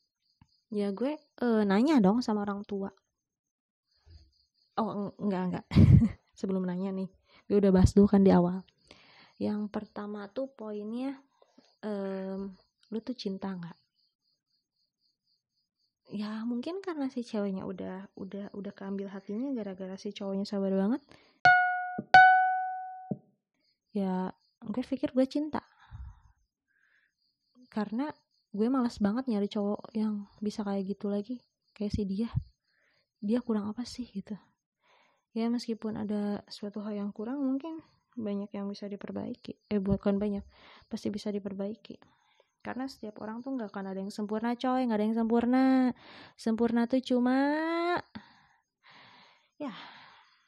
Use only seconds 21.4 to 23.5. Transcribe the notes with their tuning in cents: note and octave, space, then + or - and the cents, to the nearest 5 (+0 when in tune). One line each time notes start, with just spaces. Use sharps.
F#5 -30
F#5 +15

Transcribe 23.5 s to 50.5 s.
ya gue pikir gue cinta. Karena gue malas banget nyari cowok yang bisa kayak gitu lagi kayak si dia. Dia kurang apa sih gitu. Ya meskipun ada suatu hal yang kurang mungkin banyak yang bisa diperbaiki. Eh bukan banyak pasti bisa diperbaiki. Karena setiap orang tuh nggak akan ada yang sempurna coy. Nggak ada yang sempurna. Sempurna tuh cuma ya.